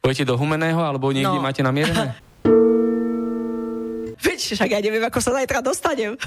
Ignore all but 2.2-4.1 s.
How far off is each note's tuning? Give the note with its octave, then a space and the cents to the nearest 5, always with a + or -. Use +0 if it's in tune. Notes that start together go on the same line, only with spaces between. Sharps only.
A#3 +10 E4 +0 A4 +25